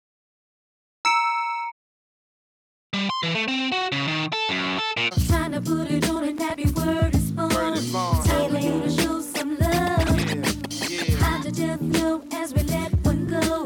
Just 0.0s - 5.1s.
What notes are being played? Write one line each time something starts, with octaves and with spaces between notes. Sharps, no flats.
A#5 E6 C#7 D7
G3
C6
E3
A3
C4
F#4
C#3
D#3
A4
F#2
A4
A#2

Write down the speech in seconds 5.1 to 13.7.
Trying to put it on and happy word is born. Word is born. Telling you to show some love. Yeah, yeah. Hot to death flow as we let one go.